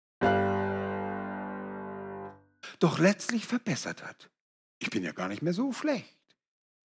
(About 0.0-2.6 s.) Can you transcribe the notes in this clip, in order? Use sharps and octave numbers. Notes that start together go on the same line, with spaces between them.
G1 G3 F5 F#6